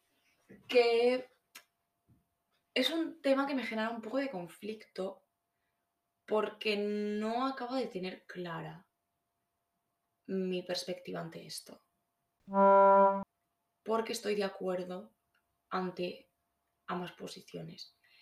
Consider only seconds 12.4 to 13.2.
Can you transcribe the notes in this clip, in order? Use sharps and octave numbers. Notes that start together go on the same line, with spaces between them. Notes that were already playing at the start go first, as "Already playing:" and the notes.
G3